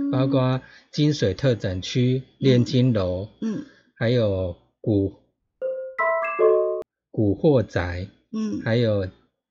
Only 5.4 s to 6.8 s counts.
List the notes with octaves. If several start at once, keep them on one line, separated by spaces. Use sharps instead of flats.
C5
E5 B5 C6 E6 B6
D6 G#6 C7 E7
F#4 A4 C#5 D#5 C6 C#6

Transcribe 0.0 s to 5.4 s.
包括金水特展区、炼金楼，嗯，还有古